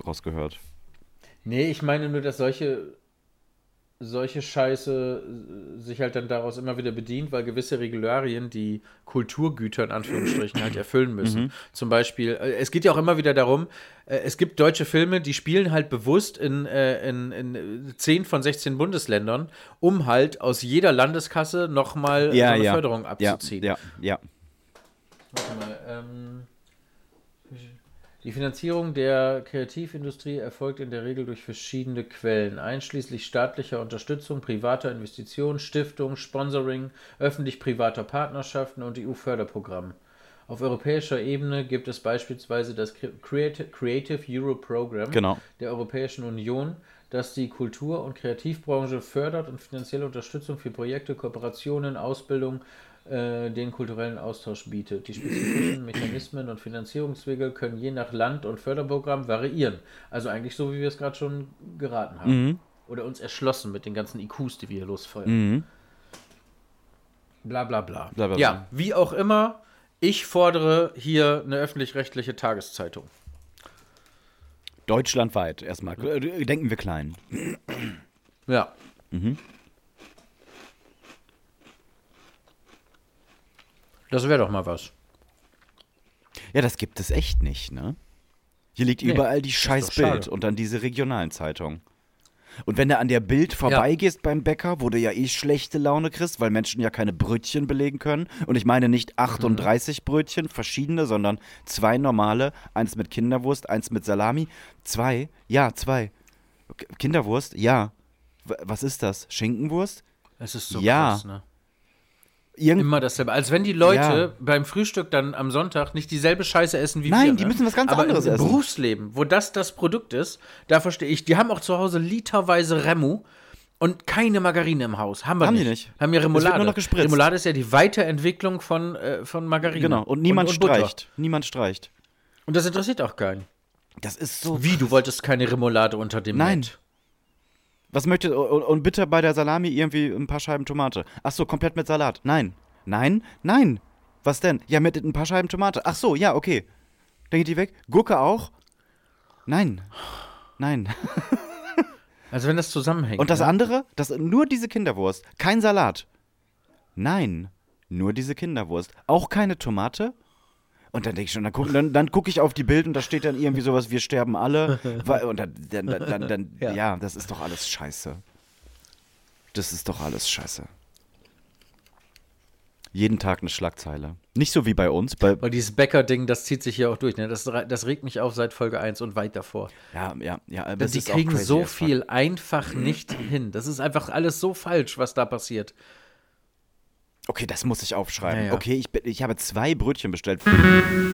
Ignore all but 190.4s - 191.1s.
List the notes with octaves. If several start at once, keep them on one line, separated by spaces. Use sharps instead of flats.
G#3
F#2
E2
F#3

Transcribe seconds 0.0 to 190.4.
rausgehört. Nee, ich meine nur, dass solche, solche Scheiße äh, sich halt dann daraus immer wieder bedient, weil gewisse Regularien die Kulturgüter in Anführungsstrichen halt erfüllen müssen. Zum Beispiel, äh, es geht ja auch immer wieder darum, äh, es gibt deutsche Filme, die spielen halt bewusst in, in, in 10 von 16 Bundesländern, um halt aus jeder Landeskasse nochmal so eine Förderung ja, abzuziehen. ja, ja. Warte mal, ähm, Die Finanzierung der Kreativindustrie erfolgt in der Regel durch verschiedene Quellen, einschließlich staatlicher Unterstützung, privater Investitionen, Stiftungen, Sponsoring, öffentlich-privater Partnerschaften und EU-Förderprogrammen. Auf europäischer Ebene gibt es beispielsweise das Creative, Europe Program Genau. der Europäischen Union, das die Kultur- und Kreativbranche fördert und finanzielle Unterstützung für Projekte, Kooperationen, Ausbildung, äh, den kulturellen Austausch bietet. Die spezifischen Mechanismen und Finanzierungswege können je nach Land und Förderprogramm variieren. Also eigentlich so, wie wir es gerade schon geraten haben. Oder uns erschlossen mit den ganzen IQs, die wir hier losfeuern. Bla bla bla. Bla, bla, bla. Ja, wie auch immer, ich fordere hier eine öffentlich-rechtliche Tageszeitung. Deutschlandweit erstmal. Äh, Denken wir klein. Ja. Das wäre doch mal was. Ja, das gibt es echt nicht, ne? Hier liegt Nee, überall die scheiß. Bild und dann diese regionalen Zeitungen. Und wenn du an der Bild vorbeigehst beim Bäcker, wo du ja eh schlechte Laune kriegst, weil Menschen ja keine Brötchen belegen können. Und ich meine nicht 38 Brötchen, verschiedene, sondern zwei normale. Eins mit Kinderwurst, eins mit Salami. Zwei? Ja, zwei. Kinderwurst? Ja. Was ist das? Schinkenwurst? Es ist so Ja. krass, ne? Irgend Immer dasselbe. Als wenn die Leute Ja. beim Frühstück dann am Sonntag nicht dieselbe Scheiße essen wie Nein, wir. die ne? müssen was ganz Aber anderes im essen. Berufsleben, wo das das Produkt ist, da verstehe ich. Die haben auch zu Hause literweise Remu und keine Margarine im Haus. Haben wir Haben die nicht. nicht. Haben ja Remoulade. nur noch gespritzt. Remoulade ist ja die Weiterentwicklung von, äh, von Margarine. Genau. Und niemand und Butter. streicht. Niemand streicht. Und das interessiert auch keinen. Das ist so. Wie, du wolltest keine Remoulade unter dem Nein. Met? Was möchte und, und bitte bei der Salami irgendwie ein paar Scheiben Tomate. Ach so, komplett mit Salat. Nein. Nein, nein. Was denn? Ja, mit ein paar Scheiben Tomate. Ach so, ja, okay. Dann geht die weg. Gurke auch? Nein. Nein. Also wenn das zusammenhängt. Und das ne? andere, das nur diese Kinderwurst, kein Salat. Nein, nur diese Kinderwurst, auch keine Tomate. Und dann denke ich schon, dann gucke dann, dann guck ich auf die Bild und da steht dann irgendwie sowas, wir sterben alle. Und dann, dann, dann, dann, ja. Ja. das ist doch alles scheiße. Das ist doch alles scheiße. Jeden Tag eine Schlagzeile. Nicht so wie bei uns. Bei, Aber dieses Bäcker-Ding, das zieht sich hier auch durch. Ne? Das, das regt mich auf seit Folge 1 und weit davor. ja, ja, ja. Es die kriegen so viel einfach nicht hin. Das ist einfach alles so falsch, was da passiert. Okay, das muss ich aufschreiben. Ja, ja. Okay, ich, ich habe zwei Brötchen bestellt.